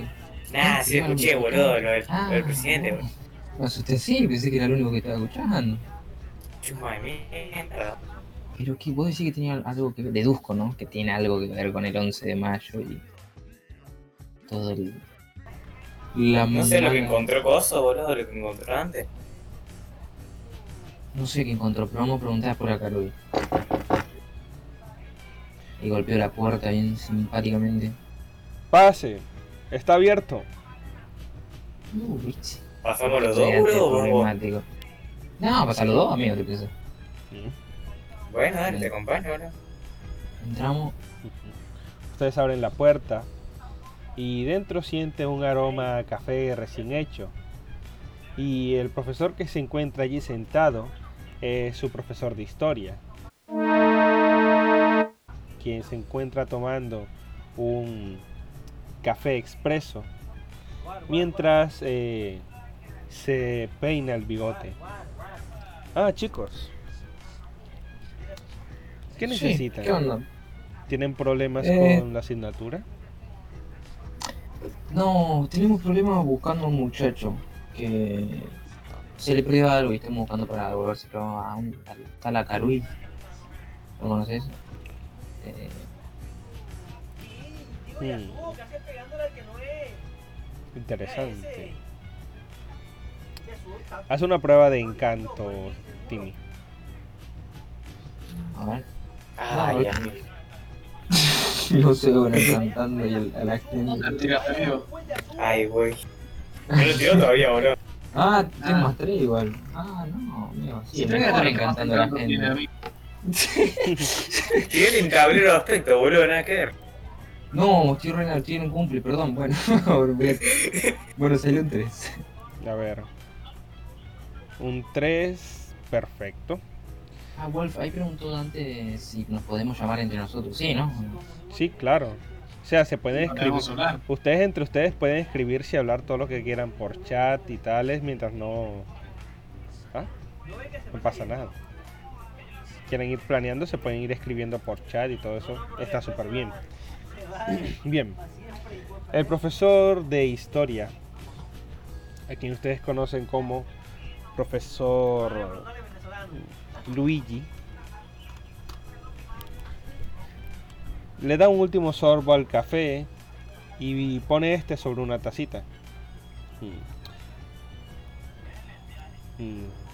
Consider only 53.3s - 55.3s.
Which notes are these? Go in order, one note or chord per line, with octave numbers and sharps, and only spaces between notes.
A3 D#4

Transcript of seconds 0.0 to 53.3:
que- Nah, sí lo escuché, boludo, lo del, Ah, lo del presidente, boludo. Me asusté, sí, pensé que era el único que estaba escuchando. Chuma de mierda. Pero que vos decís que tenía algo que ver, deduzco, ¿no? Que tiene algo que ver con el 11 de mayo y todo el... La No sé lo que encontró Coso, boludo, lo que encontró antes. No sé qué encontró, pero vamos a preguntar por acá, Luis. Y golpeó la puerta bien simpáticamente. Pase, está abierto. No. ¿Pasamos los dos, boludo? No, los dos, amigo, te pienso. Mm. Bueno, dale, te acompaño, boludo. Entramos. Ustedes abren la puerta y dentro siente un aroma a café recién hecho. Y el profesor que se encuentra allí sentado es su profesor de historia,